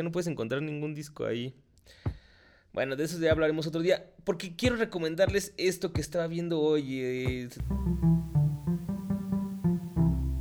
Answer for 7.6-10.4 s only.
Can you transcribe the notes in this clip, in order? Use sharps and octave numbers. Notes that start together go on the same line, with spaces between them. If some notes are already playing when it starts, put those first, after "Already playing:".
Already playing: C2 B2
G3
F3
E3
D3
F3
G3
G3
G3
F3
C2 C3 E3